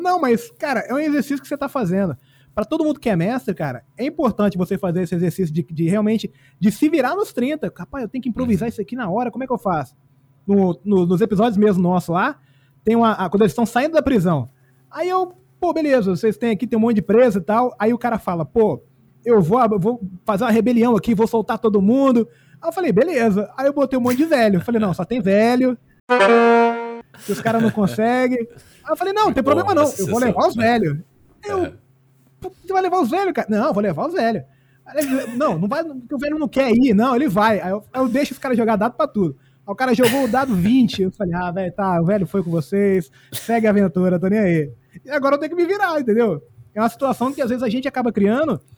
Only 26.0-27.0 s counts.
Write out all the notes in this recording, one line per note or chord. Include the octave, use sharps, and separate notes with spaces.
B3
G3
A#3